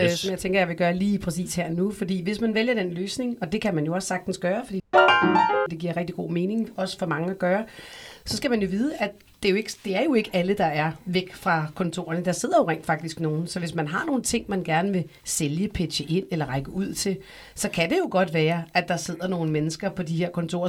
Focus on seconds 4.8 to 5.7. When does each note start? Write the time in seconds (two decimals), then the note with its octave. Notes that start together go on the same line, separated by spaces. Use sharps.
4.93 F#4 D5 E5 A#5 B5 F6
5.08 G#5 C6 G6 D7 F7
5.21 G#2 F3 F#3
5.35 A5 A#5
5.49 G#4 C5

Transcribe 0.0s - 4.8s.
øh, som jeg tænker, jeg vil gøre lige præcis her nu. Fordi hvis man vælger den løsning, og det kan man jo også sagtens gøre, fordi